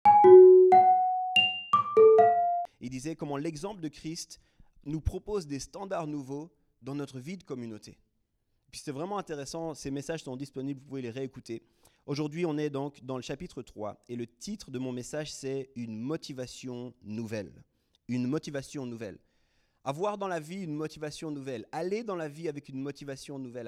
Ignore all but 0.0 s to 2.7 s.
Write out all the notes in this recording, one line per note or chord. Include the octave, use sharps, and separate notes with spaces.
G#5
F#4
F#5
F7
D6
A4
F5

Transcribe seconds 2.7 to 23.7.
il disait comment l'exemple de Christ nous propose des standards nouveaux dans notre vie de communauté. Puis c'était vraiment intéressant, ces messages sont disponibles, vous pouvez les réécouter. Aujourd'hui, on est donc dans le chapitre 3 et le titre de mon message c'est Une motivation nouvelle une motivation nouvelle. Avoir dans la vie une motivation nouvelle, aller dans la vie avec une motivation nouvelle,